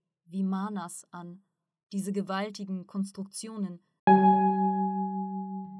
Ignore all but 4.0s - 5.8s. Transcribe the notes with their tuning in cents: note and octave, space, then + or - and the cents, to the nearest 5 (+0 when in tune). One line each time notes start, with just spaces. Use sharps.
G3 -40 G#5 +10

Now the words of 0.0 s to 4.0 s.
wie Manas an, diese gewaltigen Konstruktionen,